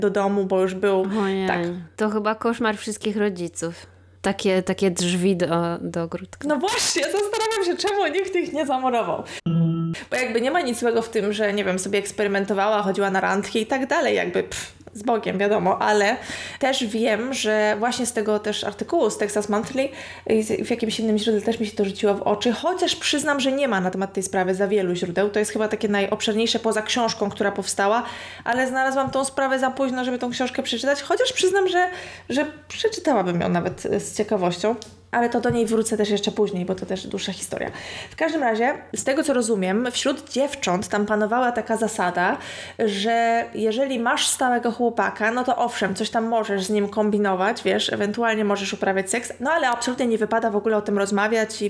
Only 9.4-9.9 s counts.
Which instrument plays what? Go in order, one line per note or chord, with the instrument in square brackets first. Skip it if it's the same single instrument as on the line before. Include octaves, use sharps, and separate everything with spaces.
[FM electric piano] E3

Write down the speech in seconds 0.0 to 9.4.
do domu, bo już był... Ojej, tak. To chyba koszmar wszystkich rodziców takie, takie drzwi do, do ogródka. No właśnie, zastanawiam się, czemu nikt ich nie zamurował.